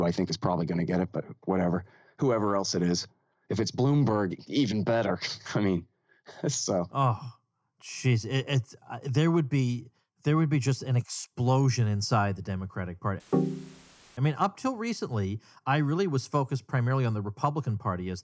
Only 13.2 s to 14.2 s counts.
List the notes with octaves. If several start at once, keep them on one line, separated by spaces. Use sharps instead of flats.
D#3 F#3 C4 F#4 G4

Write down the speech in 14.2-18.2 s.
I mean, up till recently, I really was focused primarily on the Republican Party as